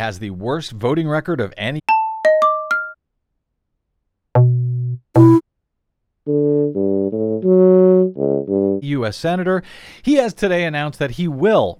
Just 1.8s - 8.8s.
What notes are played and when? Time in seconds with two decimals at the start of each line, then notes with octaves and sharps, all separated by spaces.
1.89 A5
2.25 D#5
2.42 D6
2.71 F6
4.35 B2
5.16 B2 E4
6.27 D3
6.75 G2
7.12 A2
7.43 F#3
8.17 C#2
8.48 G2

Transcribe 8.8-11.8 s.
U.S. senator. He has today announced that he will